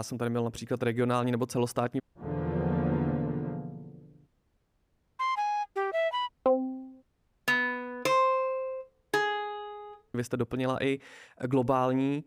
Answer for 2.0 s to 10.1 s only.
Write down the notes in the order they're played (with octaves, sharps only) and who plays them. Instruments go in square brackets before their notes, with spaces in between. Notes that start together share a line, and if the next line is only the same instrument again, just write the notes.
[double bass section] E2 B2 D3 F3 A#3
[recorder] C6
G#5
G4
E5
B5
[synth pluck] C4
[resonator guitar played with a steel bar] B3
C5
G#4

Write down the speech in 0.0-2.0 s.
jsem tady měl například regionální nebo celostátní,